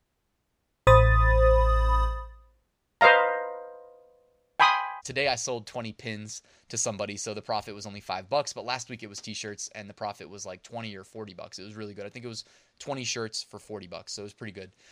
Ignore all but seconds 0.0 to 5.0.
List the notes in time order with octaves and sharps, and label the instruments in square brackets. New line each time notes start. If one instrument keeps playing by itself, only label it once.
[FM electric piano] A1 C5 B5 D#6 A6
[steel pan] B4 C5 D#5 F5 A#5
G5 G#5 B5 C6 D#6